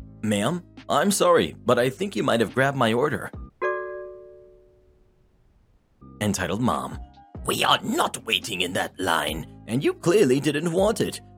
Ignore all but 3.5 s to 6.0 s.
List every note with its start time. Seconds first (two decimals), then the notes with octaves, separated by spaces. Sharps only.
3.62 F#4 A4 D5 D6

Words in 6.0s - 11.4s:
Entitled Mom. We are not waiting in that line, and you clearly didn't want it.